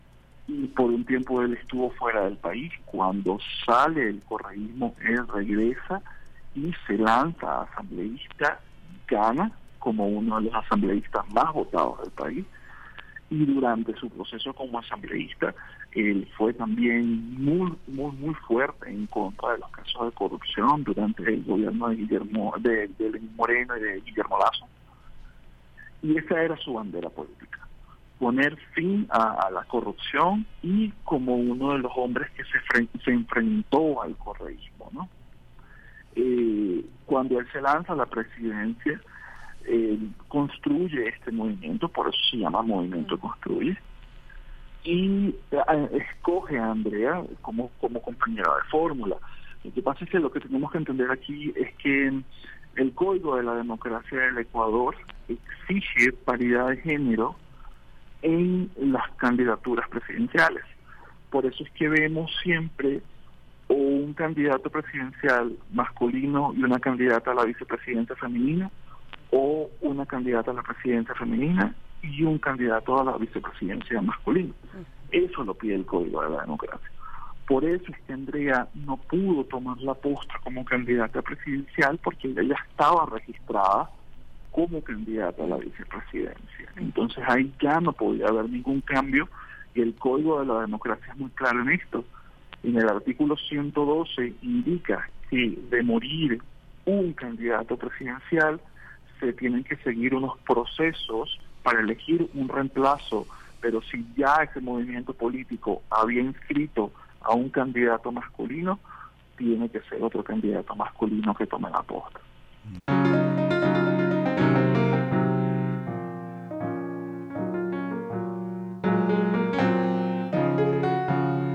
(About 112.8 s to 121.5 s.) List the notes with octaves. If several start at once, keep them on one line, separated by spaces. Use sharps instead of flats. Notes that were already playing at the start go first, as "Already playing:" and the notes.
C#3 F#3 C#4
F4
D#4
D#4
F4
C#3 F#3 D#4
F4
D#4
F4
D#4
C4
C3 D#3 F#3 C#4
C4
A#3
C4
C3 D#3 F#3
A#2 F3
D#4
A#2 F3 C#4
C#4
A#2 F#3 D#4
F4
C#4
A#3
A#2 F#3
A#2 F#3 G#3
G#3
A#3
C#4
A#2 F#3 C4
C#3 F3 D#4
G#4
G#4
F#4
C#3 F3